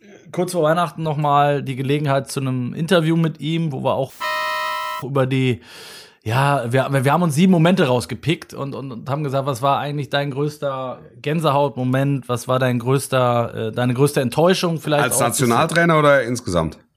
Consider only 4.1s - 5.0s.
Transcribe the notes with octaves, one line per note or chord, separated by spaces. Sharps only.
D#5 B5 C6 E6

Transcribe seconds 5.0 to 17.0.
über die ja, wir, wir haben uns sieben Momente rausgepickt und, und, und haben gesagt, was war eigentlich dein größter Gänsehautmoment? Was war dein größter, äh, deine größte Enttäuschung vielleicht? Als? Nationaltrainer oder insgesamt?